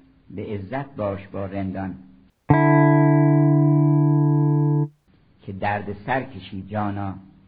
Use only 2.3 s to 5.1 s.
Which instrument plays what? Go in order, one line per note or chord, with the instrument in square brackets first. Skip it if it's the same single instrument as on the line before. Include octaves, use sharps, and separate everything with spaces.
[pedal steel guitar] D3 E4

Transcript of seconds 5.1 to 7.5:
که درد سر کشی جانا